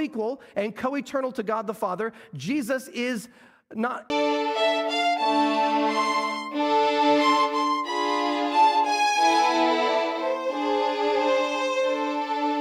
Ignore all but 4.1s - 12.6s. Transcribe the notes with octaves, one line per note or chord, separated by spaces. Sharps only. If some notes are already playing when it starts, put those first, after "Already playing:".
Already playing: D4 A4 D5
E5
F5
A3 D4 A4 A5
C6
D4 A4
C6
C6
D4 F4 G#4 B5
A5
G#5
B3 E4 A4
D5
C5
D4 G#4
C5
D4 A4